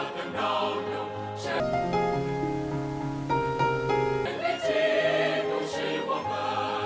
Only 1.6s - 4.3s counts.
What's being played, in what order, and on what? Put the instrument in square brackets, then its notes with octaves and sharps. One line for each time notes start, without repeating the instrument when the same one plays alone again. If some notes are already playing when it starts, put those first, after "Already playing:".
Already playing: [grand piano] C3 F3 A#3 D#5 F5
F5
F3
G#4 G#5
C#3
D#4
C#3
C#3
C3 A#4 A#5
C3 A#4 A#5
C3 G#4 G#5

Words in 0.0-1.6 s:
等饶有？谁